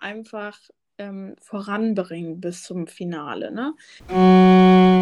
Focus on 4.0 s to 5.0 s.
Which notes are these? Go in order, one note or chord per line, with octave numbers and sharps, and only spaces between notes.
F#3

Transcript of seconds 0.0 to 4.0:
einfach ähm, voranbringen bis zum Finale, ne?